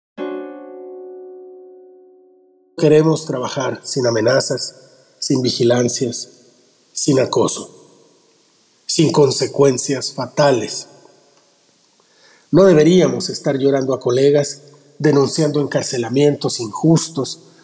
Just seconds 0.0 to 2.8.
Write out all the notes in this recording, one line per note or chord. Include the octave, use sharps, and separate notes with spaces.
C#4 D4 F#4 C5